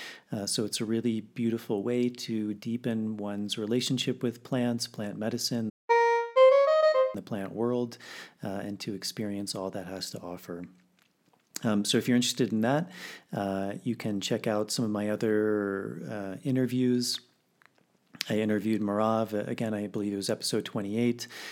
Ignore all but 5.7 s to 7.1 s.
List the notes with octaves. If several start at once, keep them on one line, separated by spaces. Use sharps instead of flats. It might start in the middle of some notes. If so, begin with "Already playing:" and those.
A#4
C5
C#5
D#5
D#5
C5